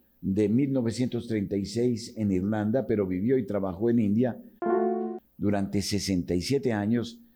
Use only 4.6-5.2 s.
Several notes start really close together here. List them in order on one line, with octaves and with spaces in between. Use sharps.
F4 A3 F#4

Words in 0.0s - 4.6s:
de 1936 en Irlanda, pero vivió y trabajó en India